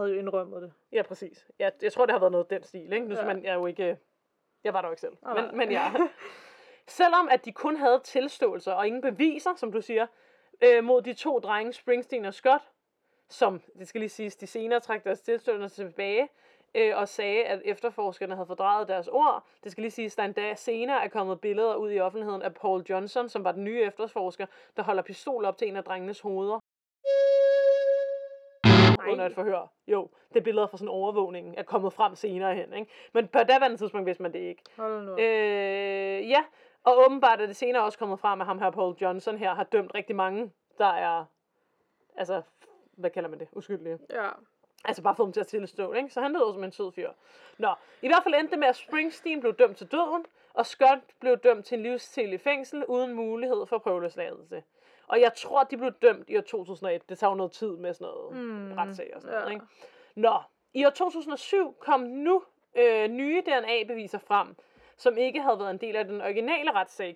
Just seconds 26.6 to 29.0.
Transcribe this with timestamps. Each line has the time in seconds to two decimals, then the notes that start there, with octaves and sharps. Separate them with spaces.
27.05 C#5
28.65 A2 F#3 G4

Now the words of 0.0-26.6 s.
havde jo indrømmet det. ja præcis. Jeg, jeg tror, det har været noget den stil, ikke? Nu, Ja. man, jeg er jo ikke... Jeg var der jo ikke selv. Men, men ja. Selvom at de kun havde tilståelser og ingen beviser, som du siger, øh, mod de to drenge, Springsteen og Scott, som, det skal lige siges, de senere trak deres tilståelser tilbage, øh, og sagde, at efterforskerne havde fordrejet deres ord. Det skal lige siges, der endda senere er kommet billeder ud i offentligheden af Paul Johnson, som var den nye efterforsker, der holder pistol op til en af drengenes hoveder